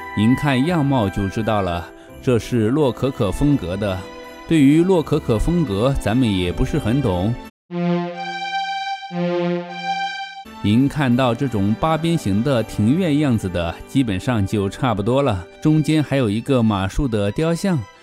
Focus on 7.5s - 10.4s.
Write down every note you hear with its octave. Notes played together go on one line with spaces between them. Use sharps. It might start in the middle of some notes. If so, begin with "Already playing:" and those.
F3
G5
F3
G5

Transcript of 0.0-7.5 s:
您看样貌就知道了，这是洛可可风格的。对于洛可可风格，咱们也不是很懂。